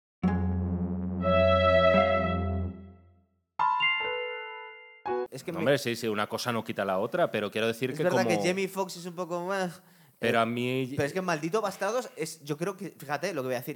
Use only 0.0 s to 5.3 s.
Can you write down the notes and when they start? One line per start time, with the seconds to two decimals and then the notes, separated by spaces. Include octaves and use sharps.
0.23 F2 F#3 G#3
1.23 C#5 E5
1.94 G3 F5
3.59 A5 B5 C6 F6
3.80 C7 F7
4.00 A4 B4
5.06 B3 F#4 G#5